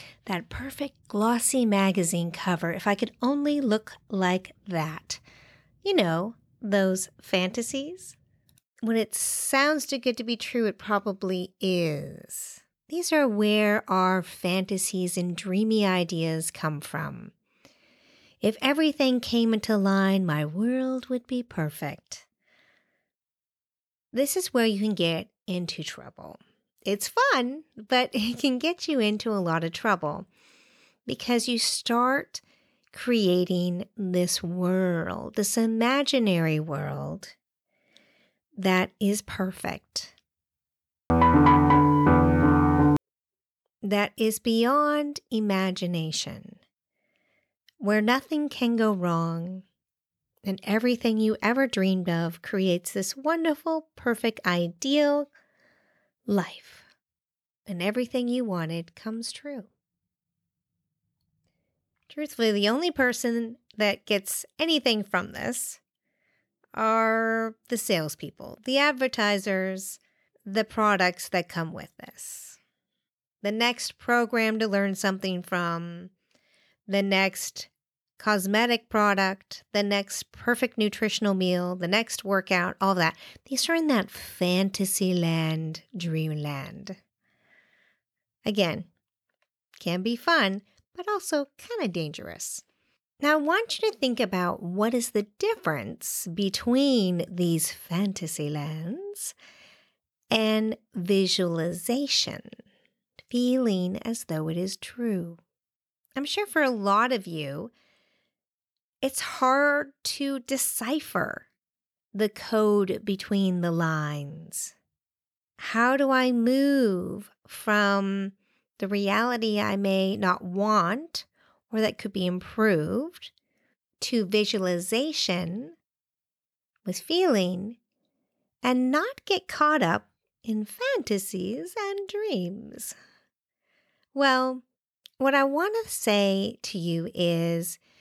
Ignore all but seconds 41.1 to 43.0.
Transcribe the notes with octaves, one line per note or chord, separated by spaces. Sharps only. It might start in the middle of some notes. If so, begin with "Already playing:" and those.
Already playing: E2
B5
D3
B5
D3 B5
E2
D3
D3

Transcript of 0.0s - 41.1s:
that perfect glossy magazine cover. If I could only look like that. You know, those fantasies. When it sounds too good to be true, it probably is. These are where our fantasies and dreamy ideas come from. If everything came into line, my world would be perfect. This is where you can get into trouble. It's fun, but it can get you into a lot of trouble because you start creating this world, this imaginary world that is perfect